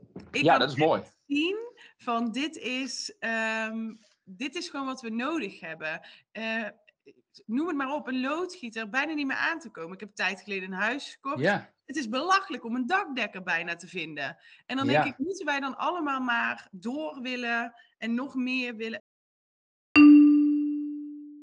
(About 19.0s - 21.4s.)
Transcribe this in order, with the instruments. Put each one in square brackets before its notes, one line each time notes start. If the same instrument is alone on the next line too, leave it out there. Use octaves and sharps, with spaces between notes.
[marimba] D4